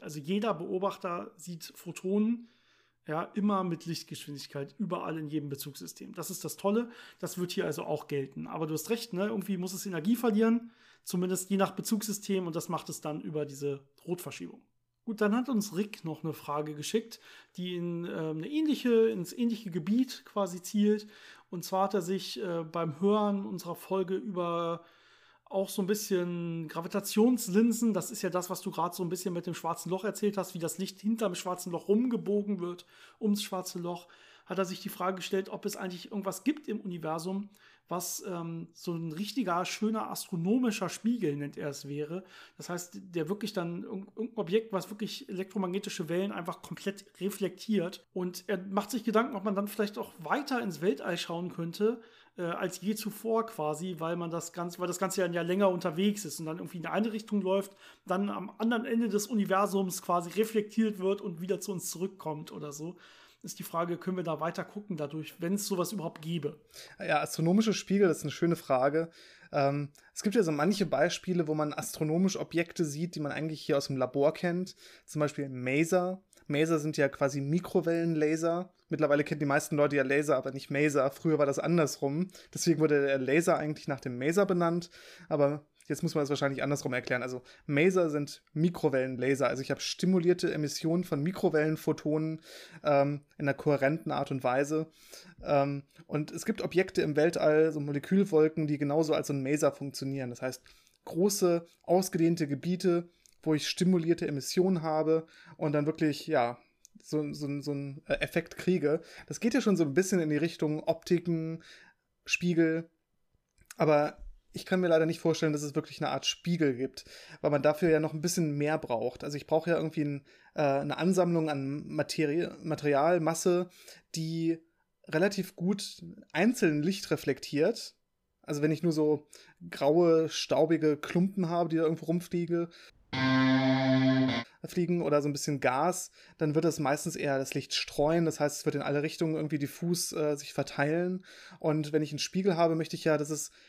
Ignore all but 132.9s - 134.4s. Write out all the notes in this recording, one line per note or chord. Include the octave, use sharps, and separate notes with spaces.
C3
A#2